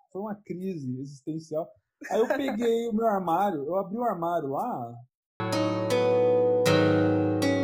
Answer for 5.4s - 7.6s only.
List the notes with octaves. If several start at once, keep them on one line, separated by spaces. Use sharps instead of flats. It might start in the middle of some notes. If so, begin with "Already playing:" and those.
Already playing: A2 F#3 C#5
D#4
B3
G#2 D#3 F#3
C#4